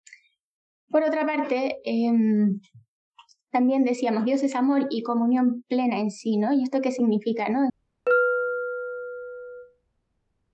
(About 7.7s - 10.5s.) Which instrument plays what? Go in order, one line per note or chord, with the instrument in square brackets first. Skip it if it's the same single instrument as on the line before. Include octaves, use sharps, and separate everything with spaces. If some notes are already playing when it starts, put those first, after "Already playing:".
[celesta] B4 F6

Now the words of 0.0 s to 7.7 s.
Por otra parte, em, también decíamos, Dios es amor y comunión plena en sí, ¿no? ¿Y esto qué significa, ¿no?